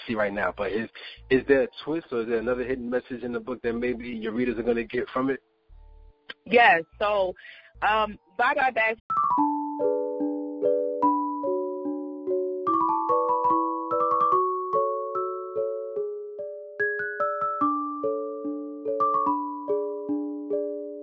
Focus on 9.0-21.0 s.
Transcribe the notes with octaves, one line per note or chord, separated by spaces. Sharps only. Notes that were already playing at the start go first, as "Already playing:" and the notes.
E6
D6
C#6
B5
D4 A5
G#4 B4 D5
D4
G#4 B4 D5
D4 B5
F#4 C#5
D4
F#4 C#5
E4 D6
C#6
B5
A5
B4 D5 C#6
B5
B5
E4 C#6
B4 D5 E6
D6
C#6
D6
F#4 C#6
A4 C#5 C#6
F#4 E6
A4 C#5
G#4
D5
G#4 G#6
F#6
D5 E6
E6
D4 D6
A4 C#5
D4
A4 C#5
D6
C#6
D4 B5
G#4 D5
D4
G#4 D5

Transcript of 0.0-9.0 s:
see right now, but is is there a twist or is there another hidden message in the book that maybe your readers are going to get from it? Yes. So, um, bye bye bags